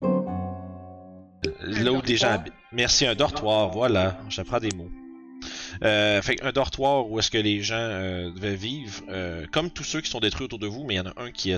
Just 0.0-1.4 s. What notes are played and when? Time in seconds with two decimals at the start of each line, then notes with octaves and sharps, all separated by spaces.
0.02 D3 F#3 A3 B3 C4 C5
0.27 F#2 F#5